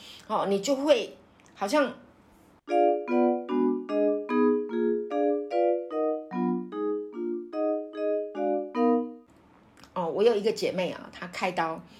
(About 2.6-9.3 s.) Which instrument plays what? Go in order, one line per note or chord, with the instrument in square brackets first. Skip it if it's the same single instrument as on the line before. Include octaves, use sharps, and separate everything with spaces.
[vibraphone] D4 F4 G#4 D5 F5
B3 F4 B4 D5 F#5
G#3 B3 D4 F#4
G#3 D4 G#4 D#5
B3 D#4 G#4
A#3 F4 G#4
D4 G#4 D5 F5
F4 B4 D5 F5
D#4 A#4 D#5 F#5
F#3 B3 D4 F4
G#3 D#4 G#4
A#3 D4 F4
D#4 G#4 D#5 F#5
D#4 G#4 D#5
G#3 D4 F#4 D5 F5
B3 D#4 A#4 F5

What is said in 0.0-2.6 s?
哦，你就会好像，